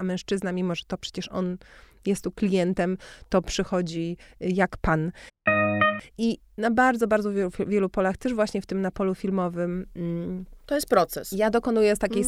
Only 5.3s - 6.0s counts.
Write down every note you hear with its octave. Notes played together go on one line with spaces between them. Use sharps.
G#2 D#5
D#5